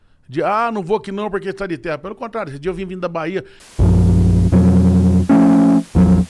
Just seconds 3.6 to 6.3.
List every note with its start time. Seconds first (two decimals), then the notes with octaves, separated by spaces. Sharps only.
3.79 A#1 F#2 F3
4.52 F2 B2 F3 F#3
5.29 F3 F#3 A3 C#4
5.95 A1 E2 F3 F#3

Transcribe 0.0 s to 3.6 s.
De, ah, não vou aqui não porque está de terra. Pelo contrário, esse dia eu vim vindo da Bahia,